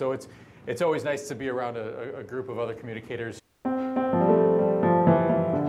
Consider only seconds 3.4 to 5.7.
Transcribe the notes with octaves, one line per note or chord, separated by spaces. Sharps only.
C4
C4
F3
G3
A3
G3
F3
E3
E3
D3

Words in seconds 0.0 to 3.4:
So it's, it's always nice to be around a, a group of other communicators